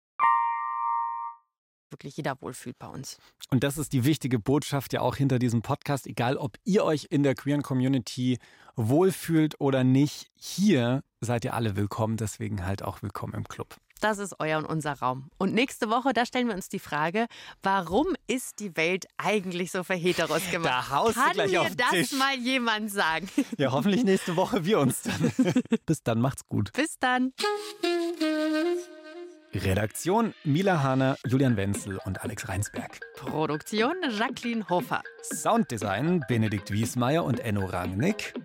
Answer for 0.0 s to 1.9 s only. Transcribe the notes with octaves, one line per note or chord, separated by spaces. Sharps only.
A#5 C6 D6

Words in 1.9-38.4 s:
wirklich jeder wohlfühlt bei uns. Und das ist die wichtige Botschaft ja auch hinter diesem Podcast, egal ob ihr euch in der queeren Community wohlfühlt oder nicht, hier seid ihr alle willkommen, deswegen halt auch willkommen im Club. Das ist euer und unser Raum. Und nächste Woche, da stellen wir uns die Frage, warum ist die Welt eigentlich so für Heteros gemacht? Da haust du Kann gleich mir auf den das Tisch. mal jemand sagen? Ja, hoffentlich nächste Woche wir uns dann. Bis dann, macht's gut. Bis dann. Redaktion Mila Hahner, Julian Wenzel und Alex Reinsberg. Produktion Jacqueline Hofer. Sounddesign Benedikt Wiesmeier und Enno Rangnick.